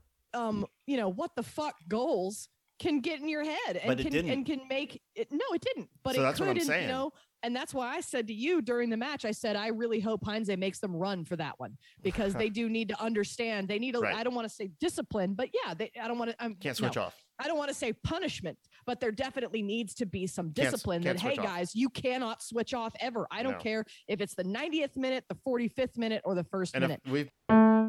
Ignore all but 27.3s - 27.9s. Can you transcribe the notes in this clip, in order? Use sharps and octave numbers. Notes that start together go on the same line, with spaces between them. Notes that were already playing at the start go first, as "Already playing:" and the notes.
A3